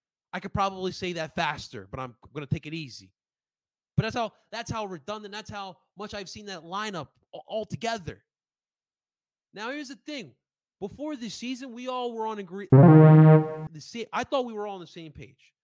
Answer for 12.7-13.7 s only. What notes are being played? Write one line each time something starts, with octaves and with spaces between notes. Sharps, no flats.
C3
C#3
F3
D#3